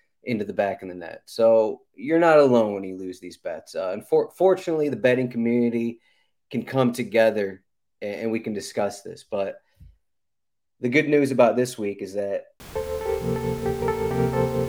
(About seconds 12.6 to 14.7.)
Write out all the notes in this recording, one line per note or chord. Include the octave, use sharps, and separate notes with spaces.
D2 A4 C5
A4
G4 A#4
C3 F3 A#3
A4
D2 G4
A#4
A4
C3 F3 A#3 G4 A#4
A4 C5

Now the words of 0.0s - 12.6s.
into the back of the net. So you're not alone when you lose these bets. Uh, and for, fortunately, the betting community can come together and, and, we can discuss this. But the good news about this week is that